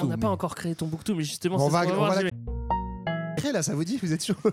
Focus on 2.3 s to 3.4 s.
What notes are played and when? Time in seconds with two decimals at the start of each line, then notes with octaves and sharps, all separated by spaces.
2.31 A#2
2.47 B1 A#4
2.70 F#3 A#5
3.07 E3 G#4 E5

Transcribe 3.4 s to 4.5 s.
créer là, ça vous dit Vous êtes chaud